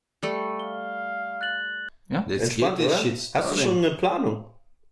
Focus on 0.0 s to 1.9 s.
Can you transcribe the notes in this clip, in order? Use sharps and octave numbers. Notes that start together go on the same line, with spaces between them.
G3 A3
F5 G7
F#6 A6 F#7